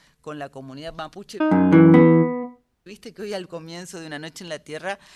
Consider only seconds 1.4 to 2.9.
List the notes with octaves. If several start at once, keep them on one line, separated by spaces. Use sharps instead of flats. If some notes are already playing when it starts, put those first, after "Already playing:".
Already playing: D#4
F#2
E3
B3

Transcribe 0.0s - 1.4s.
con la comunidad mapuche.